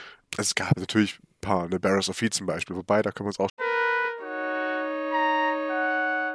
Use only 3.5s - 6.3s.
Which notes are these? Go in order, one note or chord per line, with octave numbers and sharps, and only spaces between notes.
A#4 B4
D#4 F#4 C#5
A#5
F#5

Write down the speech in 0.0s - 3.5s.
Es gab natürlich paar, eine Barris Sophie zum Beispiel, wobei, da können wir uns auch